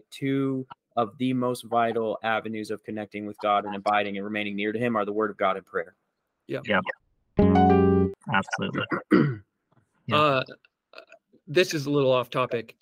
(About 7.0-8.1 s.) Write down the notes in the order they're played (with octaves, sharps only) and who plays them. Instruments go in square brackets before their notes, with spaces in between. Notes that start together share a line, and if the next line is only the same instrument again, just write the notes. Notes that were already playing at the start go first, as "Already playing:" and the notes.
[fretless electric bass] F#2 G#3
[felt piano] F#5
G4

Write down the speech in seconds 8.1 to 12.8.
Absolutely. Yeah. Uh, this is a little off topic.